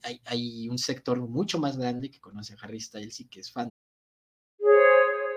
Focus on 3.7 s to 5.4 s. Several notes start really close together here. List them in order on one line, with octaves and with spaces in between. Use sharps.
G#4 C#5 C5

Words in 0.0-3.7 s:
hay, un sector mucho más grande que conoce a Harry Styles y que es fan